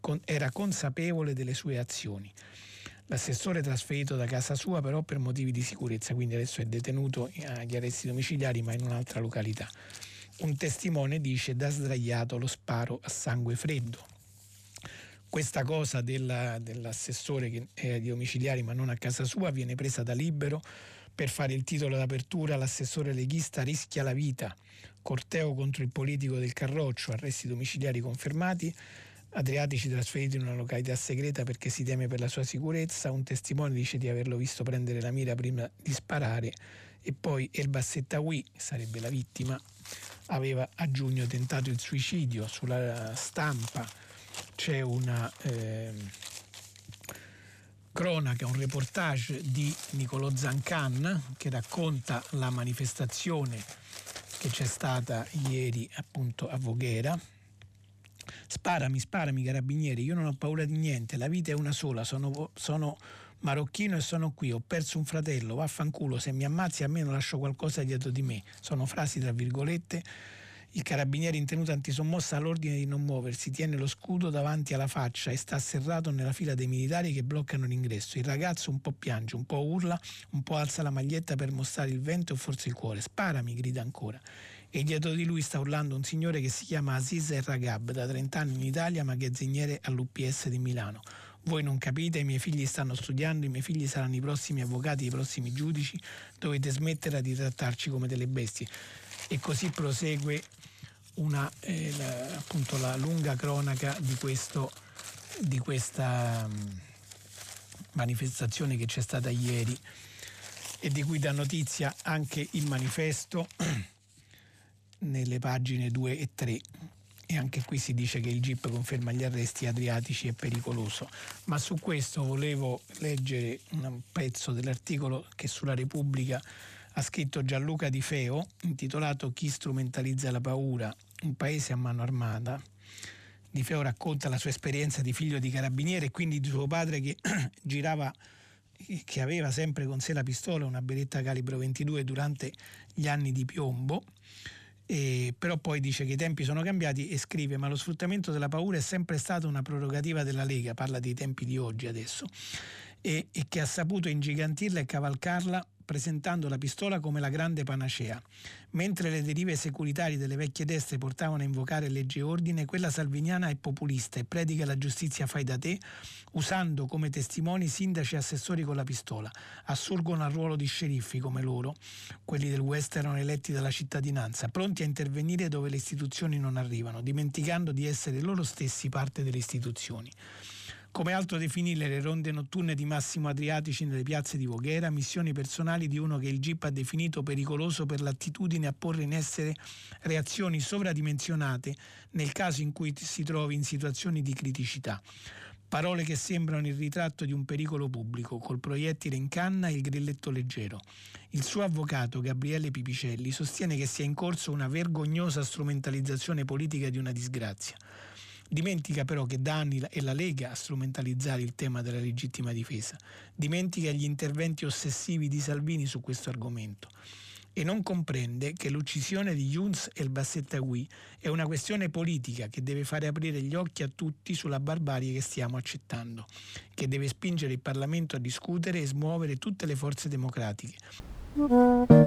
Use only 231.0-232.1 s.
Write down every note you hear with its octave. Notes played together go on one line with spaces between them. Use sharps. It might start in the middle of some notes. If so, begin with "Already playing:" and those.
D4
B3
D#3 A#3 D5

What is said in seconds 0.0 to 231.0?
Con, era consapevole delle sue azioni. L'assessore è trasferito da casa sua però per motivi di sicurezza, quindi adesso è detenuto agli arresti domiciliari ma in un'altra località. Un testimone dice da sdraiato lo sparo a sangue freddo. Questa cosa della, dell'assessore che è agli domiciliari ma non a casa sua viene presa da libero per fare il titolo d'apertura l'assessore leghista rischia la vita, corteo contro il politico del Carroccio, arresti domiciliari confermati, Adriatici trasferito in una località segreta perché si teme per la sua sicurezza, un testimone dice di averlo visto prendere la mira prima di sparare e poi El Bassettawi, sarebbe la vittima, aveva a giugno tentato il suicidio, sulla stampa c'è una... Eh, cronaca, un reportage di Niccolò Zancan che racconta la manifestazione che c'è stata ieri appunto a Voghera. Sparami, sparami carabinieri, io non ho paura di niente, la vita è una sola, sono, sono marocchino e sono qui, ho perso un fratello, vaffanculo, se mi ammazzi almeno lascio qualcosa dietro di me. Sono frasi tra virgolette il carabiniere in tenuta antisommossa ha l'ordine di non muoversi, tiene lo scudo davanti alla faccia e sta serrato nella fila dei militari che bloccano l'ingresso. Il ragazzo un po' piange, un po' urla, un po' alza la maglietta per mostrare il vento o forse il cuore. Sparami, grida ancora. E dietro di lui sta urlando un signore che si chiama Aziz El Ragab, da 30 anni in Italia ma che è ziniere all'UPS di Milano. Voi non capite, i miei figli stanno studiando, i miei figli saranno i prossimi avvocati, i prossimi giudici, dovete smettere di trattarci come delle bestie. E così prosegue una, eh, la, appunto la lunga cronaca di, questo, di questa um, manifestazione che c'è stata ieri e di cui dà notizia anche il manifesto nelle pagine 2 e 3 e anche qui si dice che il GIP conferma gli arresti adriatici è pericoloso. Ma su questo volevo leggere un pezzo dell'articolo che sulla Repubblica ha scritto Gianluca Di Feo, intitolato Chi strumentalizza la paura, un paese a mano armata. Di Feo racconta la sua esperienza di figlio di carabiniere e quindi di suo padre che girava che aveva sempre con sé la pistola, una beretta calibro 22 durante gli anni di piombo. E, però poi dice che i tempi sono cambiati e scrive ma lo sfruttamento della paura è sempre stata una prerogativa della Lega, parla dei tempi di oggi adesso, e, e che ha saputo ingigantirla e cavalcarla presentando la pistola come la grande panacea. Mentre le derive securitarie delle vecchie destre portavano a invocare legge e ordine, quella salviniana è populista e predica la giustizia fai da te, usando come testimoni sindaci e assessori con la pistola. Assurgono al ruolo di sceriffi come loro, quelli del West erano eletti dalla cittadinanza, pronti a intervenire dove le istituzioni non arrivano, dimenticando di essere loro stessi parte delle istituzioni. Come altro definire le ronde notturne di Massimo Adriatici nelle piazze di Voghera, missioni personali di uno che il GIP ha definito pericoloso per l'attitudine a porre in essere reazioni sovradimensionate nel caso in cui si trovi in situazioni di criticità. Parole che sembrano il ritratto di un pericolo pubblico, col proiettile in canna e il grilletto leggero. Il suo avvocato, Gabriele Pipicelli, sostiene che sia in corso una vergognosa strumentalizzazione politica di una disgrazia. Dimentica però che da anni è la Lega a strumentalizzare il tema della legittima difesa. Dimentica gli interventi ossessivi di Salvini su questo argomento e non comprende che l'uccisione di Younes el Bassettagui è una questione politica che deve fare aprire gli occhi a tutti sulla barbarie che stiamo accettando, che deve spingere il Parlamento a discutere e smuovere tutte le forze democratiche